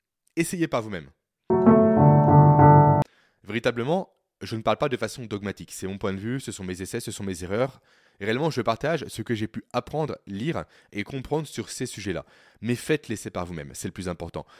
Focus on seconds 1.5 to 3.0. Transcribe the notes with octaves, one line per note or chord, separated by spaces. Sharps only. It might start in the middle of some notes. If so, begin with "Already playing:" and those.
Already playing: F#3 A3
A3
D3
D3
D3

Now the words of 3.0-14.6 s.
Véritablement, je ne parle pas de façon dogmatique. C'est mon point de vue, ce sont mes essais, ce sont mes erreurs. Réellement, je partage ce que j'ai pu apprendre, lire et comprendre sur ces sujets-là. Mais faites-les par vous-même, c'est le plus important.